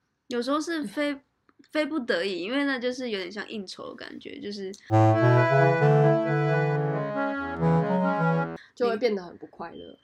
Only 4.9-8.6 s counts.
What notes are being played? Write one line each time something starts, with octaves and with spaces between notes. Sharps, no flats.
A2 A3
E4
B2
B4
C#3
E3
D3 A3
E4
D3 B4
E3
C#3
G#3
C#4
E2
C#3 E3
G#3
F#3
C#4
E3
E2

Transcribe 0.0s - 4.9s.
有时候是非非不得已，因为那就是有点像应酬的感觉，就是